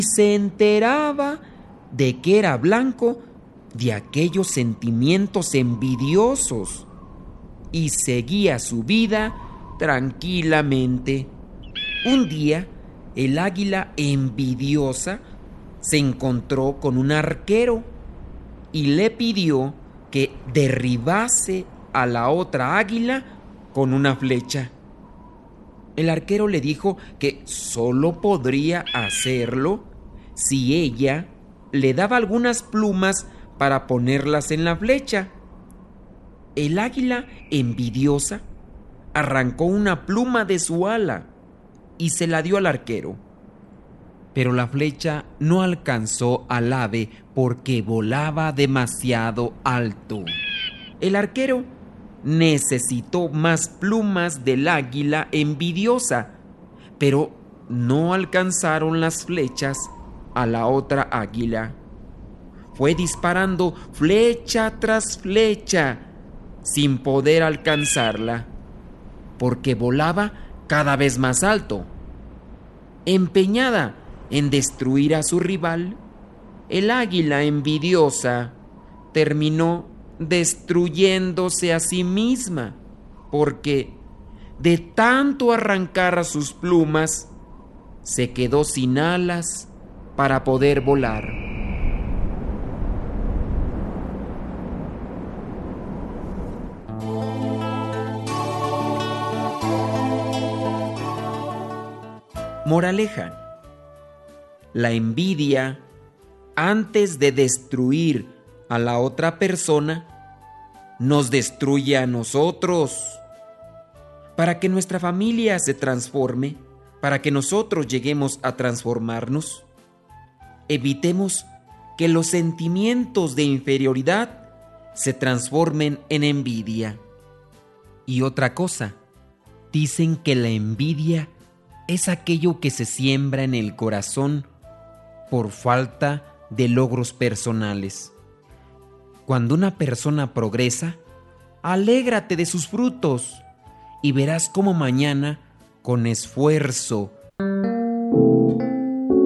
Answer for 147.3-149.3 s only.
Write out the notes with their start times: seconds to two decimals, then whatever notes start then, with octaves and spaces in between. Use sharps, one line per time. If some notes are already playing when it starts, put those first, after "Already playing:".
147.40 G3
147.64 A#3
148.12 C3 E3 A3 C4
148.60 C4
149.09 A3 C#4 F#4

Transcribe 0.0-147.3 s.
se enteraba de que era blanco de aquellos sentimientos envidiosos y seguía su vida tranquilamente. Un día, el águila envidiosa se encontró con un arquero y le pidió que derribase a la otra águila con una flecha. El arquero le dijo que solo podría hacerlo si ella le daba algunas plumas para ponerlas en la flecha. El águila, envidiosa, arrancó una pluma de su ala y se la dio al arquero. Pero la flecha no alcanzó al ave porque volaba demasiado alto. El arquero necesitó más plumas del águila envidiosa, pero no alcanzaron las flechas a la otra águila. Fue disparando flecha tras flecha sin poder alcanzarla, porque volaba cada vez más alto. Empeñada en destruir a su rival, el águila envidiosa terminó destruyéndose a sí misma, porque de tanto arrancar a sus plumas, se quedó sin alas para poder volar. Moraleja. La envidia, antes de destruir a la otra persona, nos destruye a nosotros. Para que nuestra familia se transforme, para que nosotros lleguemos a transformarnos, evitemos que los sentimientos de inferioridad se transformen en envidia. Y otra cosa, dicen que la envidia es aquello que se siembra en el corazón por falta de logros personales. Cuando una persona progresa, alégrate de sus frutos y verás cómo mañana, con esfuerzo